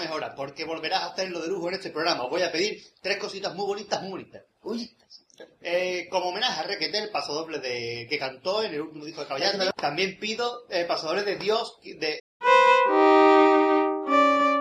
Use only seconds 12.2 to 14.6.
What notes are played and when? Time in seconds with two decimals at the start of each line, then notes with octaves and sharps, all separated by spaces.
12.43 B4 C5
12.89 D#4 G4
14.05 C#4 D5